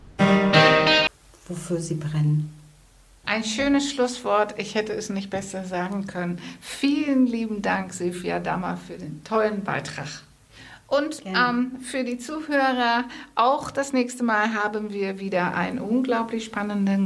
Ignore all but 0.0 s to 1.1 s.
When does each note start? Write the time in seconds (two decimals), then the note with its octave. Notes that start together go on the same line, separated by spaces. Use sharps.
0.19 D#3 G3
0.54 D#3 C4
0.87 D#4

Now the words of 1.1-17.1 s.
wofür Sie brennen. Ein schönes Schlusswort. Ich hätte es nicht besser sagen können. Vielen lieben Dank, Silvia Dammer, für den tollen Beitrag. Und ähm, für die Zuhörer auch das nächste Mal haben wir wieder einen unglaublich spannenden